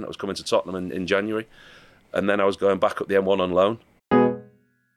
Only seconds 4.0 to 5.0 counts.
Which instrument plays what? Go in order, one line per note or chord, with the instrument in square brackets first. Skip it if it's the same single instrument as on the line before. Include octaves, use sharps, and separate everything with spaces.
[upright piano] B2 G#3 B3 G#4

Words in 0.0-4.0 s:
I was coming to Tottenham in, in January, and then I was going back up the M1 on loan,